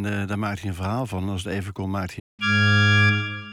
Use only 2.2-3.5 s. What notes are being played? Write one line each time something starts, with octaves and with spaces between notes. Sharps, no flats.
G#2 D6 F6 G#6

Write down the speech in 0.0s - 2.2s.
uh, daar maakte je een verhaal van. En als het even kon, maakte